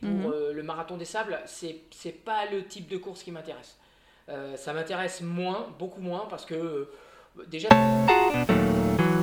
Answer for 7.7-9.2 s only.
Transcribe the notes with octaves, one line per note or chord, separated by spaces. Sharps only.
C3 A3 C#5 A5
F4 F#4 G#4 F#5 A5 A#5
B2 D4
D#2 A#2 D#3 F#3 A3
E3 F#3